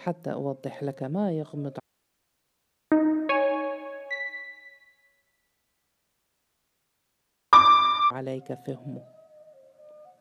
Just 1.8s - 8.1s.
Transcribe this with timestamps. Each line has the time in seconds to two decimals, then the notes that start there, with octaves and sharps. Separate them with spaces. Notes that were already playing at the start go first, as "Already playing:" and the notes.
2.92 D#4
3.29 C#5 G#5
4.11 B6
7.53 D6